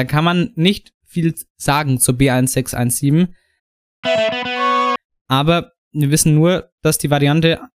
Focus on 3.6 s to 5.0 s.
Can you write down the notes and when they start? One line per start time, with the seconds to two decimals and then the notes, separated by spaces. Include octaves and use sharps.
4.05 B3 E5
4.18 A3
4.32 B3
4.45 B3
4.58 C#5